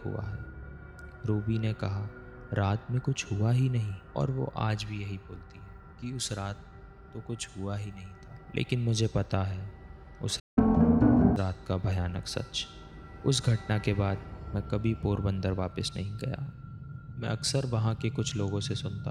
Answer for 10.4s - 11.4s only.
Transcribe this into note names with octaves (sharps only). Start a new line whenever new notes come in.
F1 A3 C4
E2 A#3
B1 A2 B3 D4
B1 E2 G3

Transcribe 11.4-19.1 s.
रात का भयानक सच। उस घटना के बाद मैं कभी पोरबंदर वापस नहीं गया। मैं अक्सर वहाँ के कुछ लोगों से सुनता